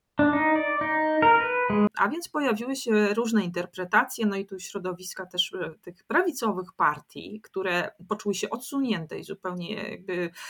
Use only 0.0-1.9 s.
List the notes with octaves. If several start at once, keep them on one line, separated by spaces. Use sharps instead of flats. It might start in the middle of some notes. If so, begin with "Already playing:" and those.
D4
D#4
D5
D#4
A#4
B4
G#3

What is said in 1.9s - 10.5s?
A więc pojawiły się różne interpretacje, no i tu środowiska też e, tych prawicowych partii, które poczuły się odsunięte i zupełnie jakby